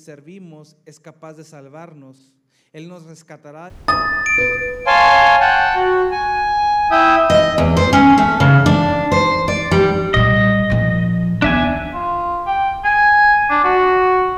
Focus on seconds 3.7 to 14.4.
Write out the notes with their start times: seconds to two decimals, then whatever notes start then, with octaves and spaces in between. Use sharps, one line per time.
3.88 D#6 A6
4.26 D7
4.38 B4
4.87 C#5 F5 G#5 A5 C6
5.41 F#5 G5 A5
5.75 F#4
6.12 G#5
6.91 E4 E5 G5 D#6
7.30 D#5
7.58 E2
7.77 C5
7.93 C#4
8.18 A3
8.40 C#3
8.66 D4
9.12 C5
9.48 D5
9.71 G3
10.14 A#2 G3 D#5
10.70 A#2 F3
11.42 D#2 B3 D4 E5 G#5
11.94 F4
12.47 G5
12.84 G#5
13.50 D4
13.64 F#4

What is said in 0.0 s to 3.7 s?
servimos es capaz de salvarnos. Él nos rescatará